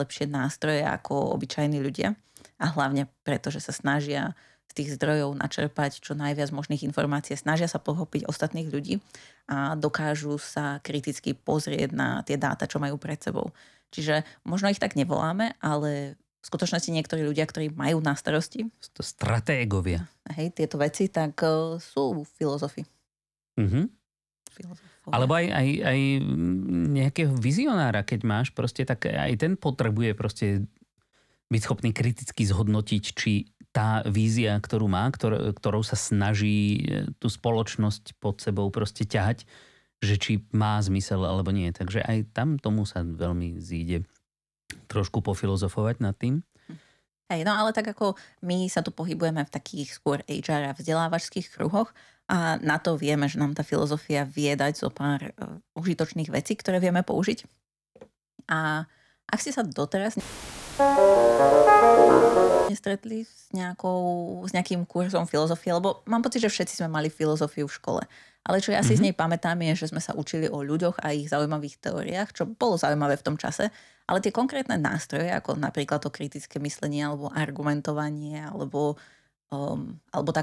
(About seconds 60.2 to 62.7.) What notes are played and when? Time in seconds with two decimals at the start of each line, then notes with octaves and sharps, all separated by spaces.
60.79 C#4
60.97 G3
61.16 A#2
61.39 C#3
61.52 D3
61.67 G#4
61.81 A#3
61.96 D2
62.09 C2
62.21 A#3
62.36 F#3
62.50 F2